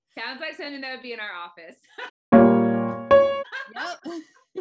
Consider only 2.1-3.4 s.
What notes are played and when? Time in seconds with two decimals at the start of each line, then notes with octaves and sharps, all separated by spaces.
2.32 A#2 G3 A#3 C#5
3.11 C#5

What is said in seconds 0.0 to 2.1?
Sounds like something that would be in our office.